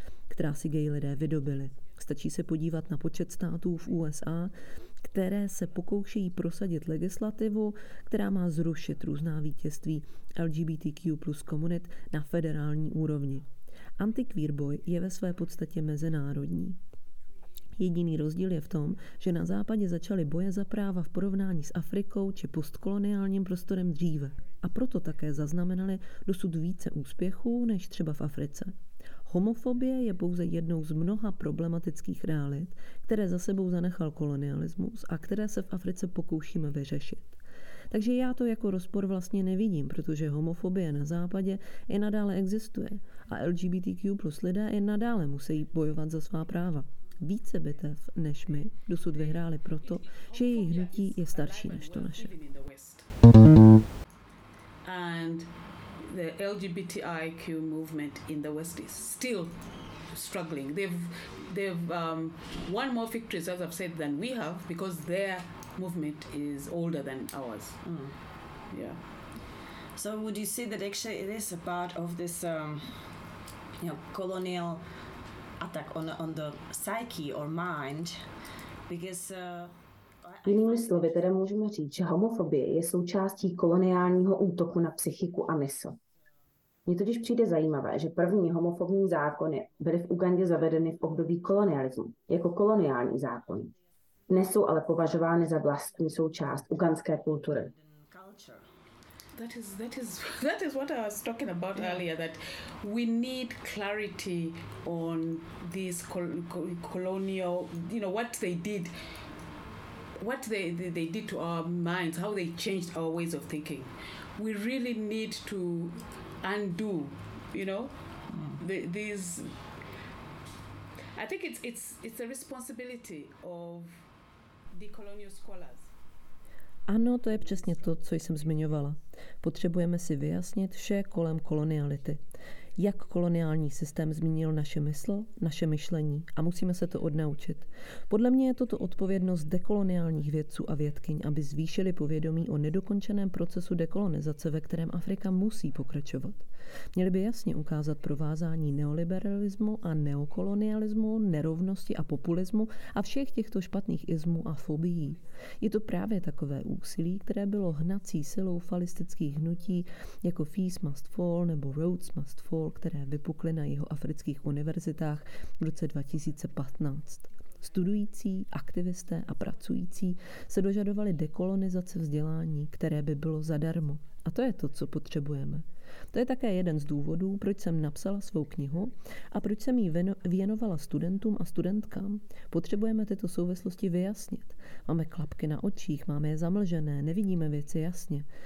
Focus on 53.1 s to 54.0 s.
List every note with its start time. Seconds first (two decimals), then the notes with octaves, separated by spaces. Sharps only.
53.23 A#2
53.34 A2
53.45 D#3
53.56 A2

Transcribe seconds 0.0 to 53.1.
která si gay lidé vydobili. Stačí se podívat na počet států v USA, které se pokoušejí prosadit legislativu, která má zrušit různá vítězství LGBTQ plus komunit na federální úrovni. Antiqueer boj je ve své podstatě mezinárodní. Jediný rozdíl je v tom, že na západě začaly boje za práva v porovnání s Afrikou či postkoloniálním prostorem dříve a proto také zaznamenali dosud více úspěchů než třeba v Africe. Homofobie je pouze jednou z mnoha problematických realit, které za sebou zanechal kolonialismus a které se v Africe pokoušíme vyřešit. Takže já to jako rozpor vlastně nevidím, protože homofobie na západě i nadále existuje a LGBTQ plus lidé i nadále musí bojovat za svá práva. Více bitev než my dosud vyhráli proto, že jejich hnutí je starší než to naše.